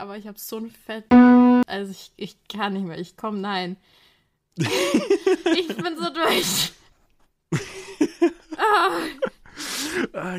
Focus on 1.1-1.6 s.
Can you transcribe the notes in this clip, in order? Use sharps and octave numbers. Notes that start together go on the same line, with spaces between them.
B3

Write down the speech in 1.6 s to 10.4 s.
also ich, ich kann nicht mehr, ich komme, nein. ich bin so durch. Ah,